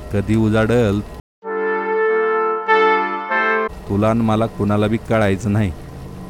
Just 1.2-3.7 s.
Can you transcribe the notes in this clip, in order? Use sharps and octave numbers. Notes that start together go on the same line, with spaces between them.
G3 D4 F4 A4
G3 A#3 F4
G3 D4 F4 A4
A3 E4 G4 A4 C5